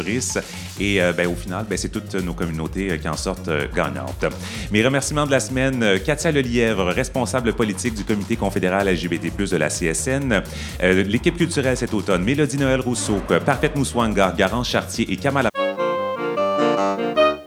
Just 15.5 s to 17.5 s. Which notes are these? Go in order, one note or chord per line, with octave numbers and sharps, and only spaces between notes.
G2 C#5
D3 F3 A#3 C5
G2
D3 F3 A#3
G2 D5
D3 F3 A#3
G2
D3 F3 A#3
D2 D#5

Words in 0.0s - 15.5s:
et ben, au final, c'est toutes nos communautés qui en sortent gagnantes. Mes remerciements de la semaine, Katia Lelièvre, responsable politique du comité confédéral LGBT+, de la CSN, euh, l'équipe culturelle cet automne, Mélodie Noël Rousseau, euh, Parfaite Mousswanga, Garance Chartier et Kamala